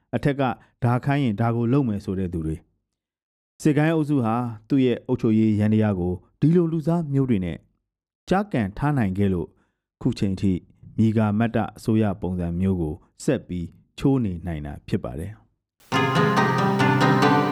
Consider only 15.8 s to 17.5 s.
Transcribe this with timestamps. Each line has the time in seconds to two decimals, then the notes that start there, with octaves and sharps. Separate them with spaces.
15.92 C3 F4 G#4
16.15 F3 G#3
16.37 C3 D#4 G4
16.58 G3
16.79 C3 D4 F4
17.01 G3 C4 D#4
17.22 D3 G4 B4